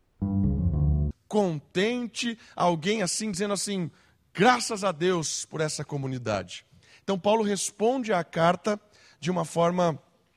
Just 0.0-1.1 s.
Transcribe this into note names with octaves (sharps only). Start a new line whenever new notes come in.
G2
C#2
F2
D2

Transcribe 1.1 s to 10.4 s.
contente, alguém assim dizendo assim: graças a Deus por essa comunidade. Então, Paulo responde à carta de uma forma